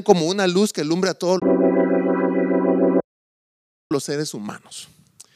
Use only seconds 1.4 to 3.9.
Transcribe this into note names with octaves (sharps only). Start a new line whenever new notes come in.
F#3 C4 C#4 E4 G4 B4